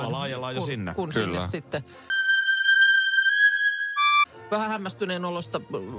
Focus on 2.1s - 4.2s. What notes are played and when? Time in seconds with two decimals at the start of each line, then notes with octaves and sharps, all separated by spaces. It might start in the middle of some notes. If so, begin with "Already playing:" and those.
Already playing: G6
3.29 G#6
3.96 D6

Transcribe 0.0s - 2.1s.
illalla ajellaan jo kun, sinne. Kun Kyllä. sinne sitten